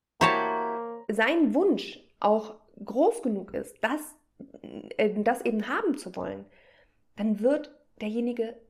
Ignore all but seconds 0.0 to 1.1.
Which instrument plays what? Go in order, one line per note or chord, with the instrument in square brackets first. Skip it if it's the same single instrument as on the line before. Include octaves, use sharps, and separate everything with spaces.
[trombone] A#3 [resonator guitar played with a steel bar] E4 F#4 G4 [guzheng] C5 C#5 A5 [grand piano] A#5